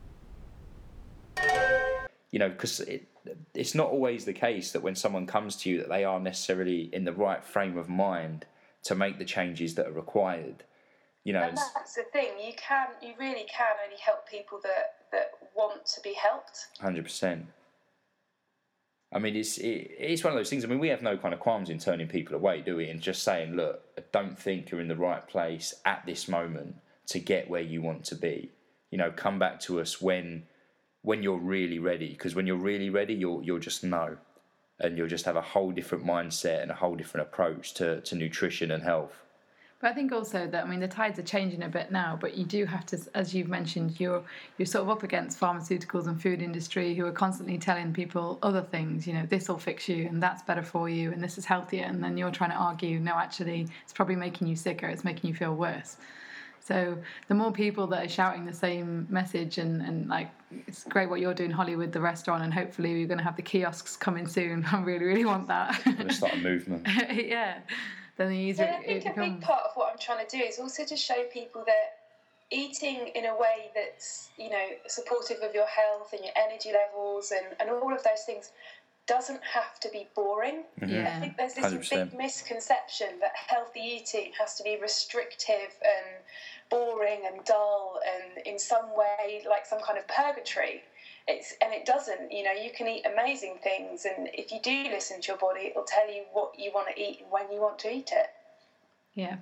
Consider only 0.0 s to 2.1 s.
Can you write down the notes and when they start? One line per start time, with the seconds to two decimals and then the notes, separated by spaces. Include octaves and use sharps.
1.37 F#4
1.43 A4
1.49 F#5
1.55 C5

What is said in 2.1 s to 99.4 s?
you know because it, it's not always the case that when someone comes to you that they are necessarily in the right frame of mind to make the changes that are required. You know, And it's- that's the thing. You can, you really can only help people that that want to be helped. Hundred percent. I mean, it's it, it's one of those things. I mean, we have no kind of qualms in turning people away, do we? And just saying, look, I don't think you're in the right place at this moment to get where you want to be. You know, come back to us when when you're really ready. Because when you're really ready, you'll you'll just know, and you'll just have a whole different mindset and a whole different approach to to nutrition and health. But I think also that I mean the tides are changing a bit now, but you do have to, as you've mentioned, you're you're sort of up against pharmaceuticals and food industry who are constantly telling people other things. You know, this will fix you, and that's better for you, and this is healthier, and then you're trying to argue, no, actually, it's probably making you sicker. It's making you feel worse. So the more people that are shouting the same message, and, and like it's great what you're doing, Hollywood, the restaurant, and hopefully we're going to have the kiosks coming soon. I really, really want that. We're going to start a movement. yeah then the easier yeah, I think a big part of what I'm trying to do is also to show people that eating in a way that's you know supportive of your health and your energy levels and, and all of those things doesn't have to be boring. Mm-hmm. Yeah. I think there's this 100%. big misconception that healthy eating has to be restrictive and boring and dull and in some way like some kind of purgatory it's and it doesn't you know you can eat amazing things and if you do listen to your body it'll tell you what you want to eat and when you want to eat it yeah